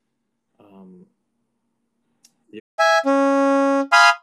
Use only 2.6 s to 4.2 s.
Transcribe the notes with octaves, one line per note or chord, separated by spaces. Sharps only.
E5 G#5
C#4
F5 G#5 B5 C6 D#6 F6